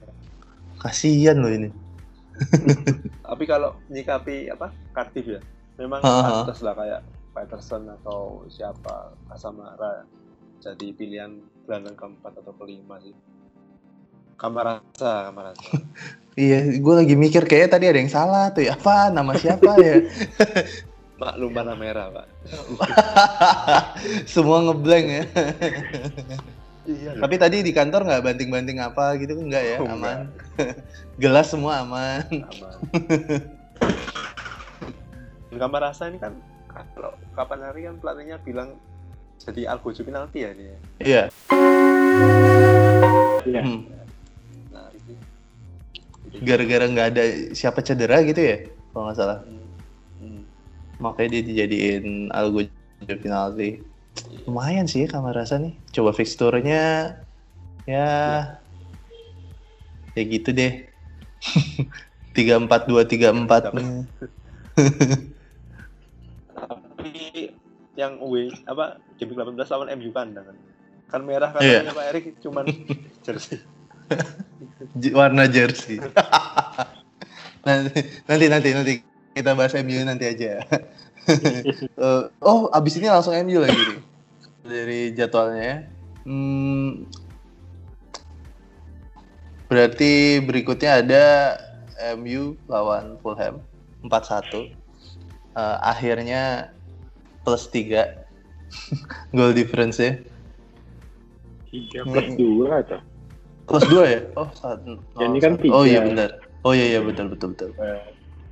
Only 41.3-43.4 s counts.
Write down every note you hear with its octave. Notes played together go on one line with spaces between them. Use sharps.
C#4 F#4 C6
G#2
C5 A#5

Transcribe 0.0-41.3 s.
Kasihan loh ini. Tapi kalau nyikapi apa Cardiff ya memang pantas lah kayak Peterson atau siapa Kasamara jadi pilihan gelandang keempat atau kelima sih Kamarasa Kamarasa Iya, gue lagi mikir kayaknya tadi ada yang salah tuh ya. Apa nama siapa ya? maklum warna merah pak Semua ngeblank ya. Iya Tapi tadi di kantor nggak banting-banting apa gitu enggak ya? Oh, Aman. Gelas semua aman. aman. Kamar rasa ini kan kalau kapan hari kan pelatihnya bilang jadi algojo penalti ya dia. Iya.